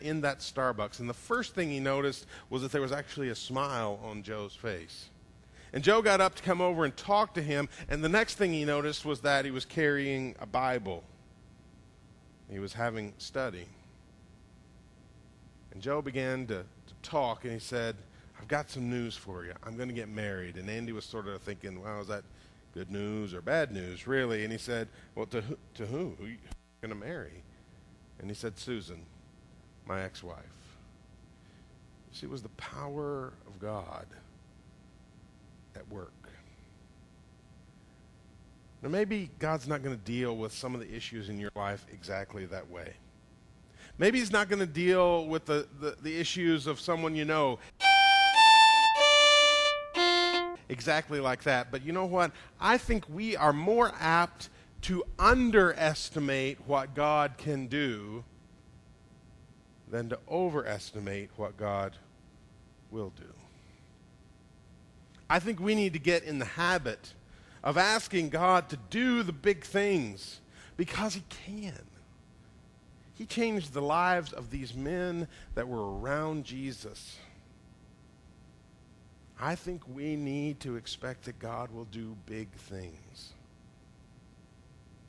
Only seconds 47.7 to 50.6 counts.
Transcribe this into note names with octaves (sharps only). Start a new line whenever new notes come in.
G5
A5
D5
F4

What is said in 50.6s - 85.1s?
exactly like that. But you know what? I think we are more apt to underestimate what God can do than to overestimate what God will do. I think we need to get in the habit of asking God to do the big things because he can. He changed the lives of these men that were around Jesus. I think we need to expect that God will do big things.